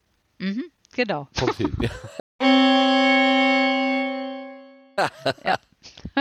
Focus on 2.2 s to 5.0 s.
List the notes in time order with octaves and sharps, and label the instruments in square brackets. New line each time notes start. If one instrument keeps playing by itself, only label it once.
[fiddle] C4 C#5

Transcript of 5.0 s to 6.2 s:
ja.